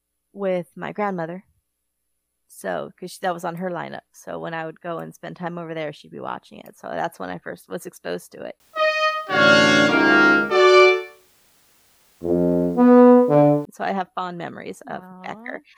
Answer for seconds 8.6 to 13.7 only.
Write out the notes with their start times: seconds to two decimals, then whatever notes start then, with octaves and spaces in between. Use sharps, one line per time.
8.77 D#5
9.29 A1 D3 D4 F#4 C#5 F5
9.88 C#2 F#2 D#3 A#3
10.50 F#4 A4 D5
12.23 F2
12.76 B3
13.29 D3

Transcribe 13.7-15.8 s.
So I have fond memories of Becker.